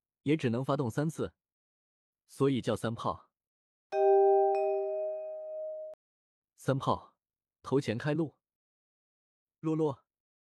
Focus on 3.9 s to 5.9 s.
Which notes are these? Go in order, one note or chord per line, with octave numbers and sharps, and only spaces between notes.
G4 D#5 G5
D#5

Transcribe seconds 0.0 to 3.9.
也只能发动三次，所以叫三炮。